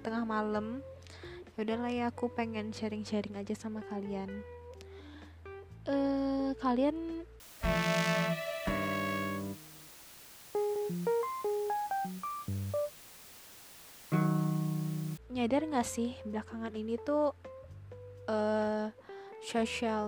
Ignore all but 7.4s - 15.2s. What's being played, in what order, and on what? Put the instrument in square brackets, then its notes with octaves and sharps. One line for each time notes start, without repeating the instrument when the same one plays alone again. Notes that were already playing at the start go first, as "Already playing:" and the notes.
[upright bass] E3 F3 [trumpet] A3 [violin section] D5 E5
[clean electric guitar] G2 [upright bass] D#3 D#4 [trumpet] C#5
[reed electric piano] G#4
G#4
F3
A#4
C6
G#4
G#5
G5
F#3
D6
G2
D5
[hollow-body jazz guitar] D#3 F#3